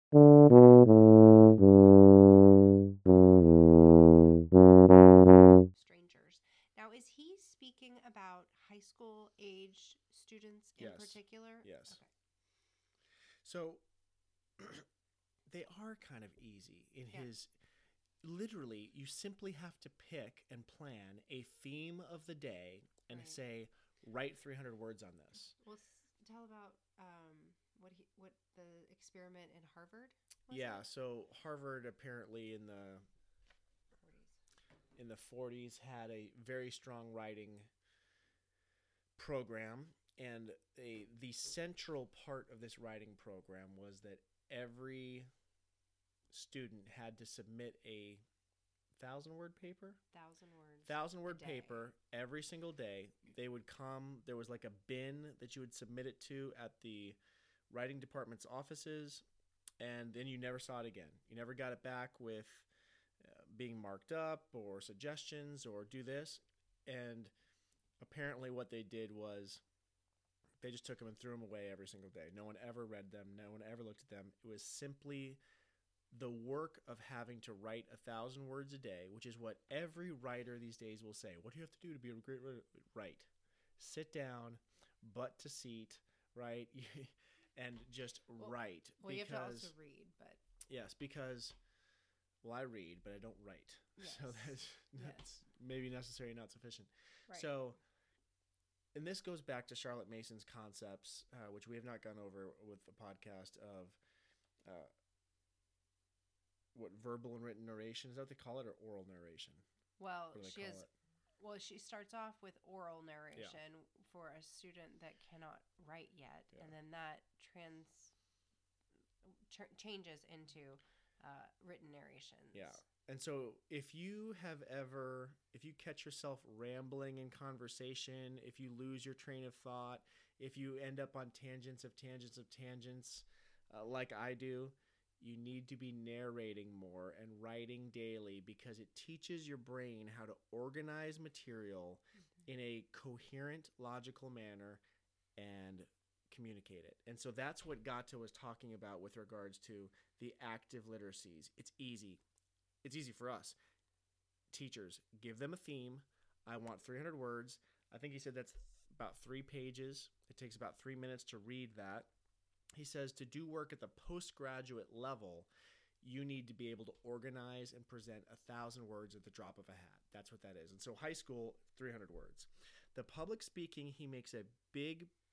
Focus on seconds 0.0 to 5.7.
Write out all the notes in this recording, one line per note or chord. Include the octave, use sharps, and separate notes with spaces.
D3
B2
A2
G2
F#2
E2
F#2
F#2
F#2